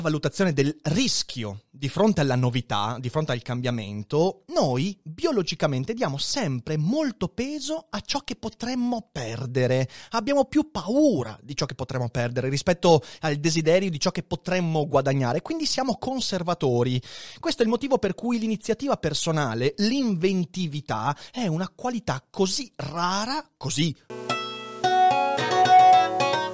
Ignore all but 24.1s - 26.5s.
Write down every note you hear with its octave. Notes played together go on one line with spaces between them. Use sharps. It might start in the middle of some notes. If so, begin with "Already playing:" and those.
Already playing: B2 A3
E5
F#4
C#4
A2 F#3 B3 D#4
F#4
F#4
F#4
E4
C#4
D#4